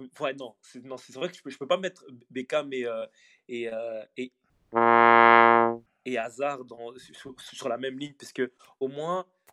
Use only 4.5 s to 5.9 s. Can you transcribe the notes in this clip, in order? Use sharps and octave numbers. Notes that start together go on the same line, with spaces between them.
A#2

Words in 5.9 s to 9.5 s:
et Hazard dans, sur, sur la même ligne, parce que au moins,